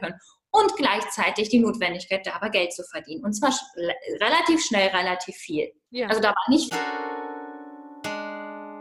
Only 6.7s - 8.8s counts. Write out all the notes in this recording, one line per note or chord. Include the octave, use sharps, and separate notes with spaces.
C#4 D4 F#4 A4 A#4 C5
G#3 D4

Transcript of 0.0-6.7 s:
können. Und gleichzeitig die Notwendigkeit, da aber Geld zu verdienen. Und zwar relativ schnell, relativ viel. Ja. Also da war nicht